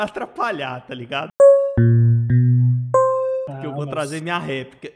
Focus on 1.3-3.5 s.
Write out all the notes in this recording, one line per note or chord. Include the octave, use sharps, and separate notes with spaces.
C#5
A#2
B2
C5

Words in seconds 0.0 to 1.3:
atrapalhar, tá ligado?